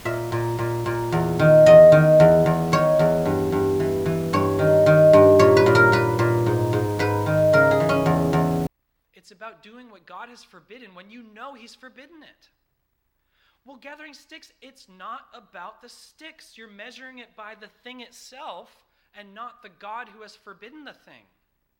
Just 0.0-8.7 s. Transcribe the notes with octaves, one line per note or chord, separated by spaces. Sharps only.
A#2 E5
A#2
A#2
A#2
E2
D#3
E2 D#5
D#3
E2
E2
D#3 C#5
E2
G2
G2
E3
E3
G2 C#5
D#3
D#3
G2
A#2 C#5
B4
A#2
A#4
A#2 B4
A#2
G#2
G#2
G#2 B4
D#3
C#3 A#4
G#4
E3
C#4
E2
E2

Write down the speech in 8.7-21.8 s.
It's about doing what God has forbidden when you know He's forbidden it. Well, gathering sticks, it's not about the sticks. You're measuring it by the thing itself and not the God who has forbidden the thing.